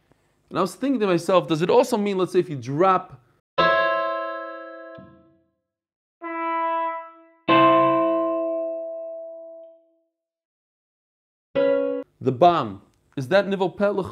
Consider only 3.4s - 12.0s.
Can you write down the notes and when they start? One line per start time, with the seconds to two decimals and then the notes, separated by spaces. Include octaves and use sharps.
3.58 E4 C5 C#5 E5
6.23 E4
7.49 E4 C5
11.55 C#4 B4 B5 F6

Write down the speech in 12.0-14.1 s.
the bomb, is that nivel peh?